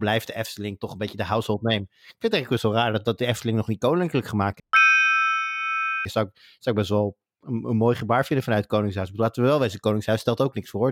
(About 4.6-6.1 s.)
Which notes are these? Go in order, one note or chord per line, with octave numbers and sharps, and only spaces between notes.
E6 G6 C#7 D#7